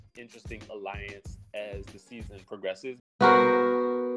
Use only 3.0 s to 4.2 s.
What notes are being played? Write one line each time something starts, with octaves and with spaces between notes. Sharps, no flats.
B3 F#4 A#4 C5